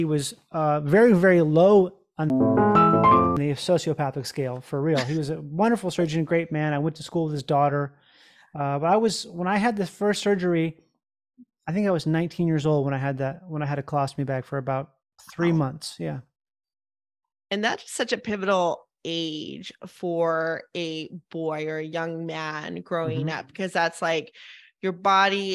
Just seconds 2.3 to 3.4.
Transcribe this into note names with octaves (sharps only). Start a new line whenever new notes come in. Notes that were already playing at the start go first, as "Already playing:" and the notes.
Already playing: C3
A2
G#3
E3 E6
A2
C6
F2 D6